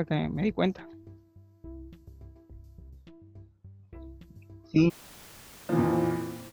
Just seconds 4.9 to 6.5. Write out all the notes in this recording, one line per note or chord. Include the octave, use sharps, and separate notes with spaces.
F2 A#2 E3 F3